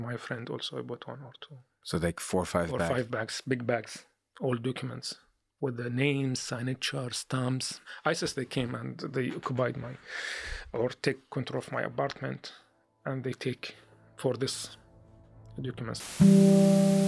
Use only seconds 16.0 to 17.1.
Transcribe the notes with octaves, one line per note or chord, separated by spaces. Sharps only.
E3 G3